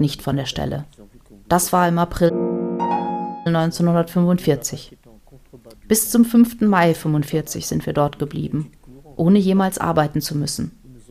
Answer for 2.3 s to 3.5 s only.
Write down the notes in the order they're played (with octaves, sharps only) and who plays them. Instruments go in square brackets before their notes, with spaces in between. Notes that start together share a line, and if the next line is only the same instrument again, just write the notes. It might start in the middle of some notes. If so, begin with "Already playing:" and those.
Already playing: [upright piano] F#2 F3 A#3
A#5
G#5